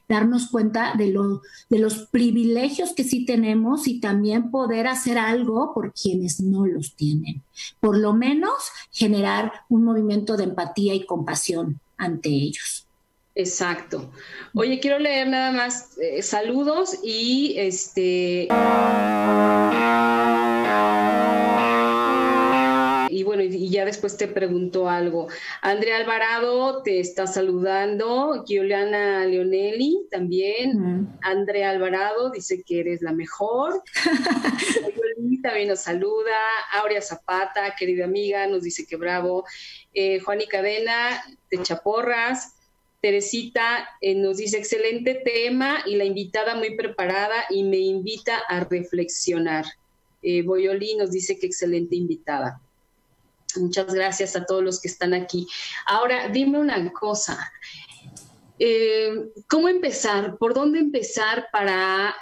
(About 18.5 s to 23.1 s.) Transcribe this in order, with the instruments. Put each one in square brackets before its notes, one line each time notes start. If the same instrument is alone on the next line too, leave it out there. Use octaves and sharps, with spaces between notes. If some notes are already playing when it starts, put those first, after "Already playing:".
Already playing: [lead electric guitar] G#2 [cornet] A#3
[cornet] G#3
[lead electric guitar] A#2 [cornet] A#3
[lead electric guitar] G#2 [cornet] G#3
[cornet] A#3
[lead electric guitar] A#2
[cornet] C4
[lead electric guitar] C3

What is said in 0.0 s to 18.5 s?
darnos cuenta de, lo, de los privilegios que sí tenemos y también poder hacer algo por quienes no los tienen. Por lo menos generar un movimiento de empatía y compasión ante ellos. Exacto. Oye, quiero leer nada más eh, saludos y este